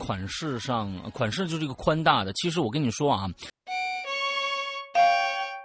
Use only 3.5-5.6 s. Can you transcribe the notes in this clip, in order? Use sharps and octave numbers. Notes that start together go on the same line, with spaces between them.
F#5 D7
C#5 C#6
C#5 F5 G5